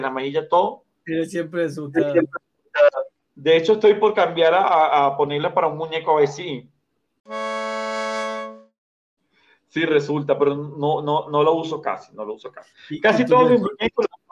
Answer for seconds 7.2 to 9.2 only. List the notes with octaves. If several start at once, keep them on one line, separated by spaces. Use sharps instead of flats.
A3 C#5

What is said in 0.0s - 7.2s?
la mejilla, todo. Siempre asustado. De hecho, estoy por cambiar a, a ponerle para un muñeco a ver si,